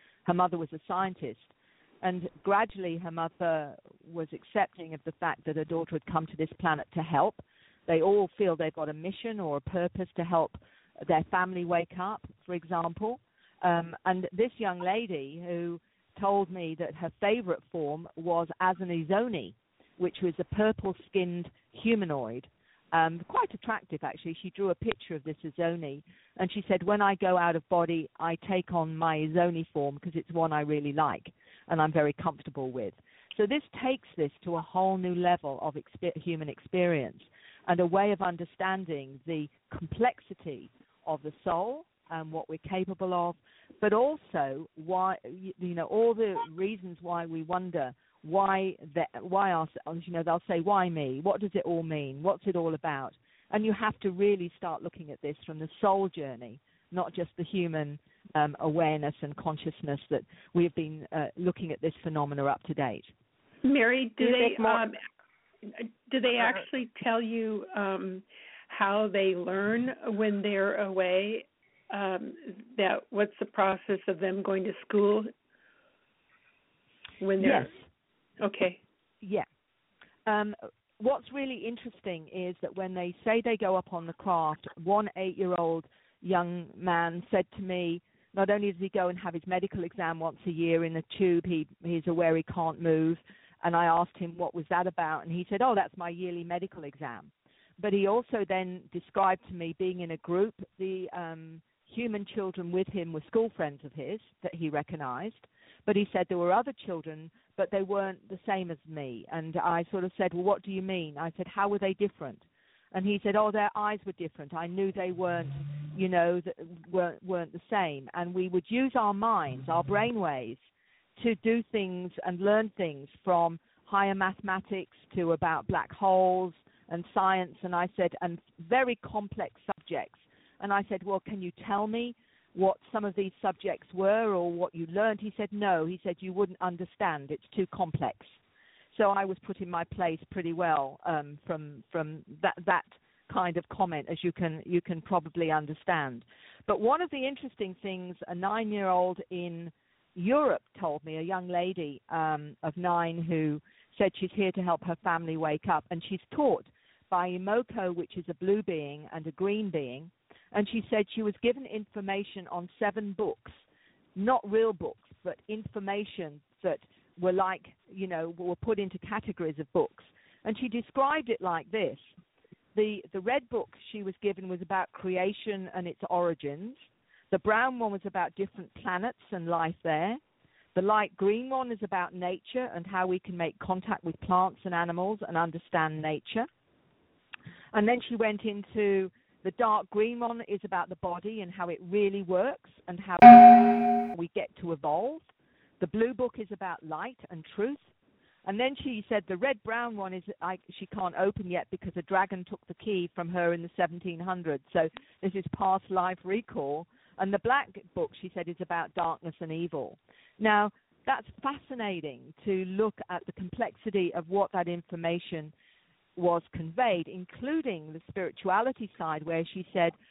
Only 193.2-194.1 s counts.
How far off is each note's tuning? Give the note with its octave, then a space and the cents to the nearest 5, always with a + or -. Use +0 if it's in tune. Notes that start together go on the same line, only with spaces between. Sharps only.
A#3 +0 G#4 -20 F#5 -40